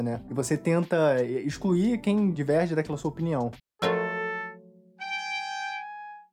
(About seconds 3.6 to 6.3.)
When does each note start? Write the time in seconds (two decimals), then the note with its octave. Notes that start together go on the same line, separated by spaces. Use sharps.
3.82 F3 F#3 A3 F4 A4 A#4 E5
4.99 G5 G#5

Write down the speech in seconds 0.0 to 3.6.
né? E você tenta excluir quem diverge daquela sua opinião.